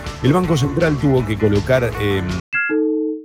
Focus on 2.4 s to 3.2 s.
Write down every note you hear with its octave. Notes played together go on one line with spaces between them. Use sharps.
F6 G#6 C7 E7
D#4 A4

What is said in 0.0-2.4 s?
El Banco Central tuvo que colocar eh,